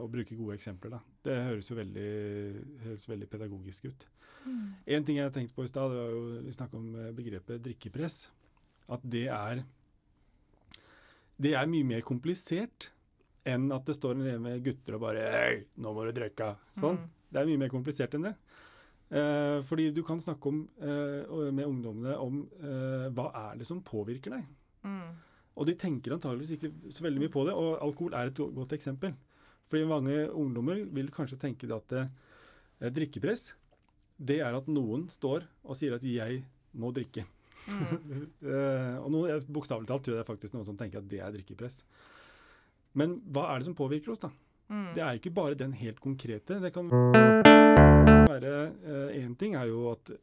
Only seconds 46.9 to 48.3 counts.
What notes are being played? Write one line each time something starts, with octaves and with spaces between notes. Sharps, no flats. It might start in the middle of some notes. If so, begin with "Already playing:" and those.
Already playing: B2
A3
A3 D4
D2
A3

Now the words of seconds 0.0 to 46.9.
og bruke gode eksempler. Da. Det høres jo veldig, høres veldig pedagogisk ut. Mm. En ting jeg tenkte på i stad, det var jo vi snakka om begrepet drikkepress. At det er Det er mye mer komplisert enn at det står en elev med gutter og bare Hei, nå må du drikke. Sånn. Mm. Det er mye mer komplisert enn det. Eh, fordi du kan snakke om, eh, med ungdommene om eh, hva er det som påvirker deg. Mm. Og de tenker antageligvis ikke så veldig mye på det, og alkohol er et godt eksempel. Fordi mange ungdommer vil kanskje tenke at eh, drikkepress, det er at noen står og sier at 'jeg må drikke'. Mm. uh, og noen- bokstavelig talt tror jeg det er faktisk noen som tenker at det er drikkepress. Men hva er det som påvirker oss, da? Mm. Det er jo ikke bare den helt konkrete. Det kan